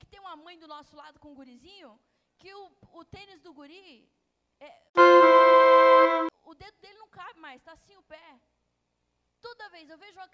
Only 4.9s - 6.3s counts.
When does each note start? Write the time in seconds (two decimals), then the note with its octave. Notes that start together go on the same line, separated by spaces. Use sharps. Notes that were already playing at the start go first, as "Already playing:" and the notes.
4.97 F4 C5
5.22 E4